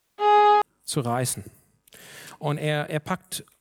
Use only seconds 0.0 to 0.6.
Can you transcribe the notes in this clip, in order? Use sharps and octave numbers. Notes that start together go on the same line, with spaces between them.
G#4